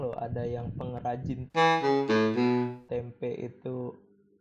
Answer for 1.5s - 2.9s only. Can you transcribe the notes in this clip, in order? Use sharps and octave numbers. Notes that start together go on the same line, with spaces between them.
E3
C#3
A2
B2